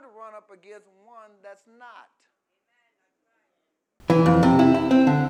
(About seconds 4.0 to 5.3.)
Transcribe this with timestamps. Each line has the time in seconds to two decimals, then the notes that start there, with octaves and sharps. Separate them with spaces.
4.10 E3
4.26 F2
4.43 C3
4.59 E4
4.74 E4
4.91 C4
5.07 D3